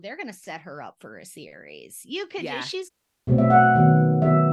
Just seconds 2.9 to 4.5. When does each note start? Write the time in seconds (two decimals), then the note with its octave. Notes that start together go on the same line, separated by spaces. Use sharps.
3.27 B2 F#3 A3 C4
3.38 E5
3.50 F#5
3.75 D#3 F#3 B3
4.22 D#3 F#3 B3 E5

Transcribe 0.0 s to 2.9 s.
they're going to set her up for a series. You could, Yeah. she's